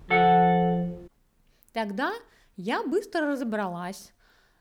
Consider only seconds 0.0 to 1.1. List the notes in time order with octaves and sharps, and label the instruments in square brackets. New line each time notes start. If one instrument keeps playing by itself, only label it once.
[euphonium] F3 [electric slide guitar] A4 F#5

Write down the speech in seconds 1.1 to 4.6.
Тогда я быстро разобралась,